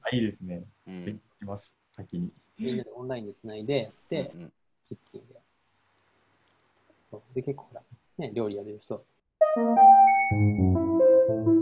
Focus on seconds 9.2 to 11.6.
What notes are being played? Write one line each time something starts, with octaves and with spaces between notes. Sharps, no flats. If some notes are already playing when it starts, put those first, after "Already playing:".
D#5
A#3
G5
C#7
G#2
F#2
E4
C5
A2
E4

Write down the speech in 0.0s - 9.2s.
あいいですね。うん。できます。先に。みんなでオンラインでつないで、で、うんキッチンで。そうで、結構ほら、ね、料理やれる人